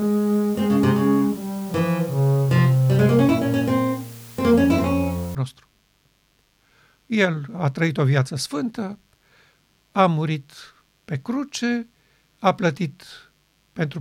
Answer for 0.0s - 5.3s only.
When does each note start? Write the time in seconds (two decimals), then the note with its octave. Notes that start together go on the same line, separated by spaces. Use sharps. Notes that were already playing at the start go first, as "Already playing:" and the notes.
Already playing: G#3
0.57 G#3 C4
0.70 C#3
0.83 C3
0.96 C#3
1.35 G3
1.73 E3 F3
2.12 C#3
2.50 C3 F3
2.90 G3
2.99 G#3
3.09 A#3
3.19 C#4
3.28 A#2 E4
3.41 C#4
3.54 C#4
3.67 C4
4.38 C4
4.45 F2 A#3
4.57 C#4
4.70 E4
4.78 C4
4.84 C#4